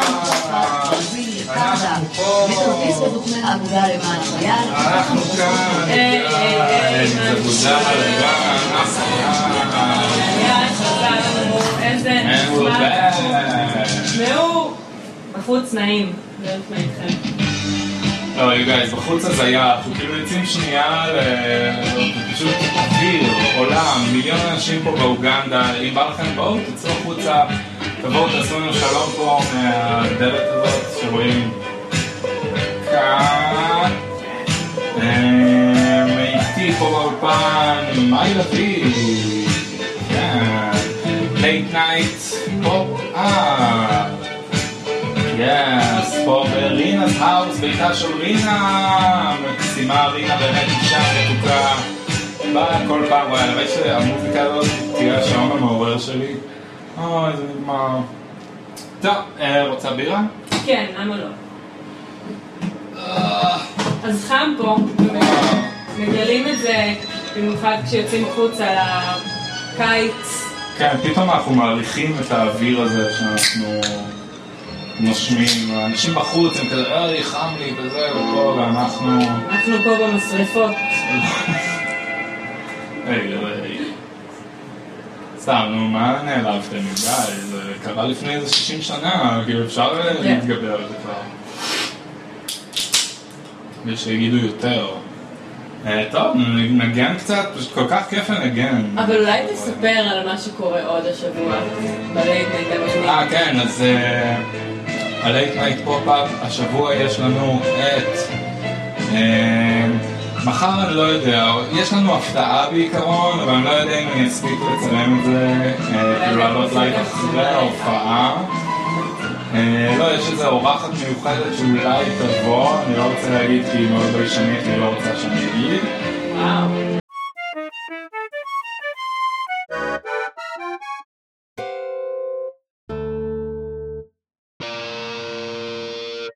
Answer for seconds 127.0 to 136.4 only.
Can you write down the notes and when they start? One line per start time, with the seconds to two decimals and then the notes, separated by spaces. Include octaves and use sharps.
127.11 C#6
127.36 F5
127.55 D#4
127.70 A#5
127.90 E4
128.13 A4
128.32 D5
128.45 C#6
128.63 A#5
128.80 D5
128.95 C6
129.48 F#5
129.71 D2 E3 B4 C#5 D#5 G6
130.05 A4 B4 D5 G5
130.38 E5 A#5 E6 F6
130.59 F4 G5
130.81 G#5 C#6
131.57 G4 B4 C5 F5 F#5
132.89 D2 A3 A4
134.62 A#4 D5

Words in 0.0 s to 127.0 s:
פה. האגודה למען החייל. אנחנו כאן. היה, נחמד. back. תשמעו, בחוץ נעים. לא. לא, you guys, בחוץ הזיה, אנחנו כאילו יוצאים שנייה ל- פשוט אוויר, עולם, מיליון אנשים פה באוגנדה, אם בא לכם בואו, תצאו החוצה, תבואו, תעשו לנו שלום פה מהדלת הזאת שרואים כאן. אה, איתי פה באולפן, מאי כן, late night pop up. יס, פה ברינה's האוס, ביתה של רינה, מקסימה רינה באמת אישה מתוקה, בא כל פעם, וואי, הלוואי שהמוזיקה הזאת תהיה השעון המעורר שלי. אוי, זה נגמר. טוב, אה, רוצה בירה? כן, למה לא? אז חם פה, מגלים את זה במיוחד כשיוצאים החוצה לקיץ. כן, פתאום אנחנו מעריכים את האוויר הזה שאנחנו נושמים. האנשים בחוץ הם כזה, אוי, חם לי וזה ופה, ואנחנו... אנחנו פה במשרפות. סתם, נו, מה נעלבתם? די, זה קרה לפני איזה 60 שנה, כאילו אפשר להתגבר על זה כבר. ושיגידו יותר. אה, טוב, נגן קצת, פשוט כל כך כיף לנגן. אבל אולי תספר על מה שקורה עוד השבוע ב late night. אה, כן, אז ה late night pop-up, השבוע יש לנו את... אה, מחר אני לא יודע, יש לנו הפתעה בעיקרון, אבל אני לא יודע אם אני אספיק לצלם את זה, אה, כאילו לעלות לייב אחרי ההופעה. אה, לא, יש איזו אורחת מיוחדת שאולי תבוא, אני לא רוצה להגיד כי היא מאוד ביישנית, אני לא רוצה שאני אגיד. וואו.